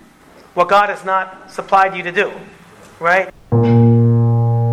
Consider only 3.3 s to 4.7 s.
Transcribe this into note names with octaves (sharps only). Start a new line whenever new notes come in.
A#2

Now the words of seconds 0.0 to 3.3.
what God has not supplied you to do. Right?